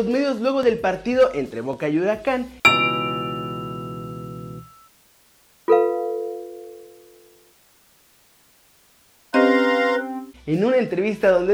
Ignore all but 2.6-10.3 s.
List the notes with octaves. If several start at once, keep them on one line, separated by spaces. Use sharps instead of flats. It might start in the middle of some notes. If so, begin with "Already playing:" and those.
C#2 B2 E3 E6 D7 F7
F4 A4 B4 F5
C4 C#4 G4 B4 D#5 F5 A#5 C6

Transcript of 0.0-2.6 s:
medios luego del partido entre Boca y Huracán